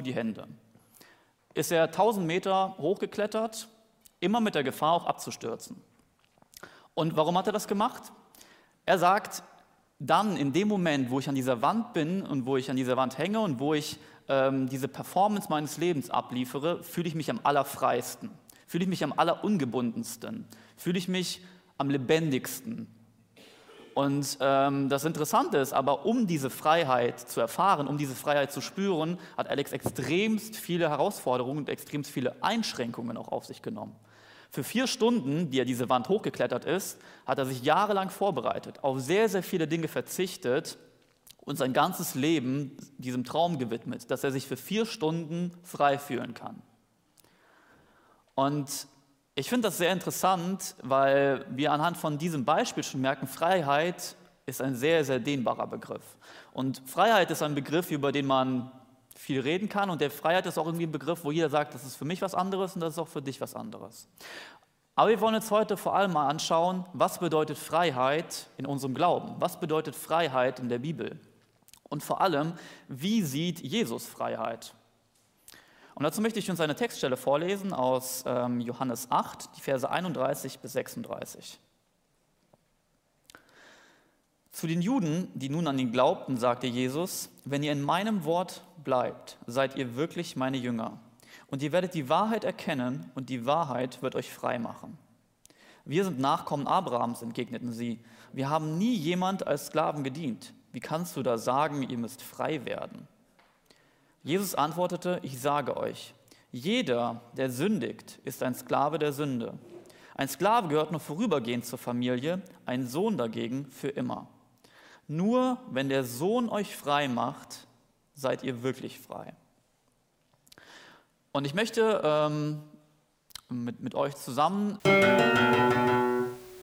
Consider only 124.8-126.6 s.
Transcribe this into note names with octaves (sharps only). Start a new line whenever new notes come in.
G3
B2
A#3
B2
B2
B2
B2